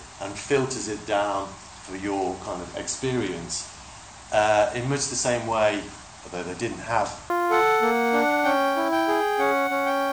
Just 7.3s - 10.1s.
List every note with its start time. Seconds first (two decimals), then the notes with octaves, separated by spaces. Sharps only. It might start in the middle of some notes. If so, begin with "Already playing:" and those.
Already playing: F4
7.50 A4 F#5
7.82 A#3
8.13 D4
8.44 C#4 G5
8.77 E4
8.92 G5
9.08 G#4
9.39 C#4 F#5
9.70 C#4
9.86 G5